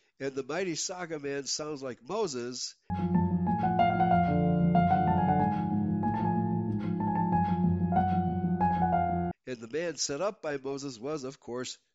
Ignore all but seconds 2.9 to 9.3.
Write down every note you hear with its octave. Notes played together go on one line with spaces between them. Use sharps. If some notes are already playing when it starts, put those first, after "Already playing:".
Already playing: F#2 G#5
F3
F#2 A5
F3
A2 G#5
F3 F#5
A2 F5
F5
F3
F#5
F2 F5
D3 F3
F2
D3 F3
F#2 F5
D3 F3 F#5
F#2 A5
G#5
D3 F3 F#5
G#2 G#5
F3
G#2
F3
A2 G#5
A5
F3
G#5
A2
F3
G#2
F3
G#2 A5
G#5
F3 A5
F#2 G#5
F3
F#2
F3
F5
F#2 F#5
F3
F#2
F3
F2 G#5
G#5
F3
F#5
F2 F5
F3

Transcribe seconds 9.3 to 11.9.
and the man set up by Moses was, of course,